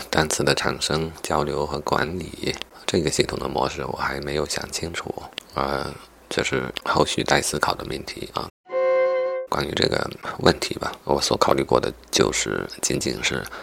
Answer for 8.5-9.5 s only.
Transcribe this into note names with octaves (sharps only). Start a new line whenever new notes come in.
F#4 C5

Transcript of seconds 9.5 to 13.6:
关于这个问题吧，我所考虑过的就是仅仅是